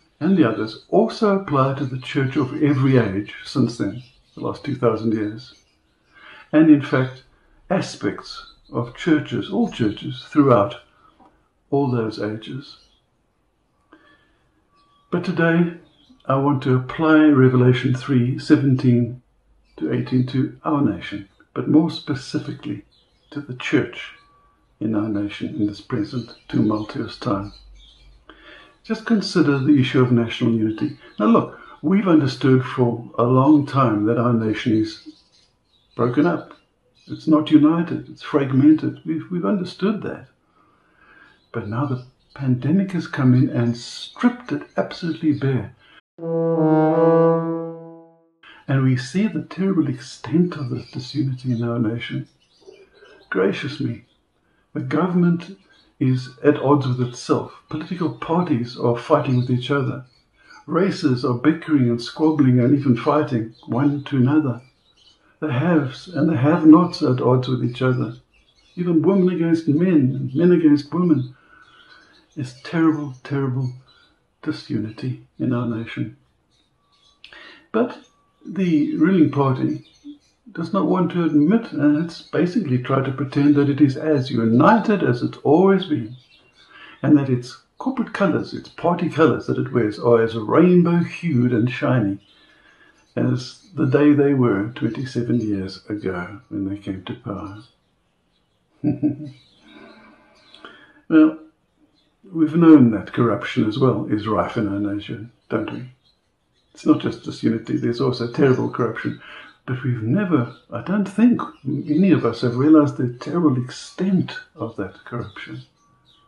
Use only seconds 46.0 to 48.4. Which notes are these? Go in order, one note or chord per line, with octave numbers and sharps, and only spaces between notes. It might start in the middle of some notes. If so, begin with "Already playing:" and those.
E3
D#3
E3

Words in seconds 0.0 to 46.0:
and the others also apply to the church of every age since then, the last 2,000 years. And in fact, aspects of churches, all churches, throughout all those ages. But today, I want to apply Revelation 3 17 to 18 to our nation, but more specifically to the church in our nation in this present tumultuous time. Just consider the issue of national unity. Now, look, we've understood for a long time that our nation is broken up, it's not united, it's fragmented. We've, we've understood that. But now the pandemic has come in and stripped it absolutely bare.